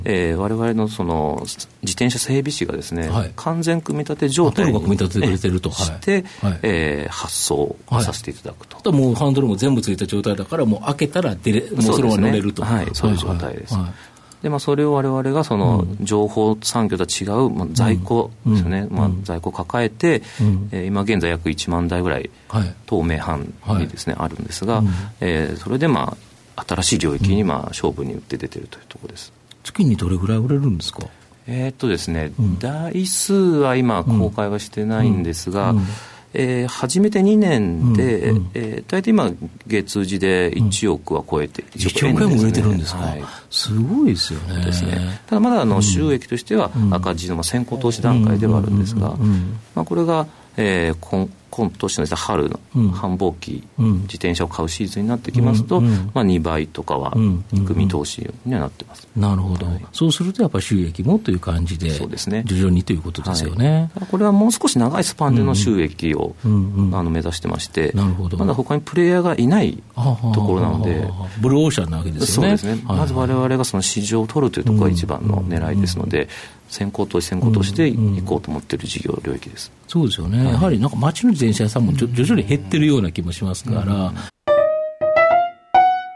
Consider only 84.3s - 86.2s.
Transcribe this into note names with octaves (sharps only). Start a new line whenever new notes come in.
D5
D#5
D#5
E5
F5
F#5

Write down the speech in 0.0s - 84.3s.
えー、我々のその自転車整備士がですね、はい、完全組み立て状態に、組み立ててくれてると。して、はい、えー、発送させていただくと。はい、もうハンドルも全部ついた状態だから、もう開けたら出れ、もうそのまま乗れると。はい、そういう状態です。はいでまあ、それを我々がその情報産業とは違う、まあ、在庫ですよね、うん、まあ、在庫を抱えて、うん、えー、今現在約1万台ぐらい、透明版にですね、はい、あるんですが、うん、えー、それでまあ新しい領域にまあ勝負に打って出てるというところです。月にどれぐらい売れるんですか？えー、っとですね、台数は今公開はしてないんですが、えー、始めて2年で、うんうん、えー、大体今、月次で1億は超えて、うん、1億円も売れてるんですか、はい、すごいですよね。ですね。ただまだあの収益としては赤字の先行投資段階ではあるんですが、まあ、これが、えー、今今年の春の 繁忙期、うん、自転車を買うシーズンになってきますと、うん、まあ、2倍とかは いく見通しにはなってます、なるほど、はい、そうするとやっぱり収益もという感じで、そうですね、徐々にということですよね、はい、これはもう少し長いスパンでの収益を、うんうん、あの目指してまして、なるほど。まだ他にプレイヤーがいないところなので、ブルーオーシャンなわけですよね。そうですね、まずわれわれがその市場を取るというところが一番の狙いですので、先行投資、先行投資でいこうと思っている事業領域です、そうですよね、やはりなんか街の自転車屋さんも徐々に減ってるような気もしますから、や